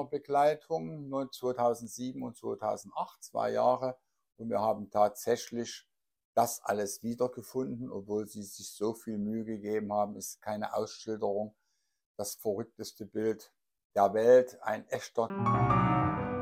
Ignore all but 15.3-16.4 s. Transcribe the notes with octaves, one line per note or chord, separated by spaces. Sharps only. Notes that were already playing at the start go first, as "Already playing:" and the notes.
Already playing: G3
A#2
C#6
C2
F#3 D6
D#3
G2
B3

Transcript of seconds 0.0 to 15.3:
Begleitung 2007 und 2008, zwei Jahre. Und wir haben tatsächlich das alles wiedergefunden, obwohl sie sich so viel Mühe gegeben haben, ist keine Ausschilderung. Das verrückteste Bild der Welt, ein echter